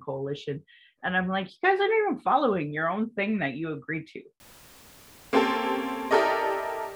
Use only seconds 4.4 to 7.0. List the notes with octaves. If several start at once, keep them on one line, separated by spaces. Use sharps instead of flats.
A#3 C4 C#4 G4 A4
E4 G4 A4 A#4 D5 D#5